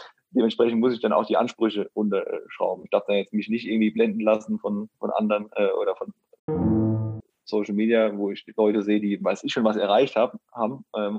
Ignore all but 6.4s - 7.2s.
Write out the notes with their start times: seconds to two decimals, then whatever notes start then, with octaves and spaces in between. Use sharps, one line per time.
6.48 D#3
6.55 F2
6.62 A2